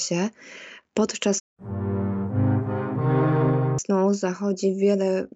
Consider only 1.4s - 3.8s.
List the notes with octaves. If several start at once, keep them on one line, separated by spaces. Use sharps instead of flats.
G2 A#2
G#2 C3
G#2 C3
C3 D#3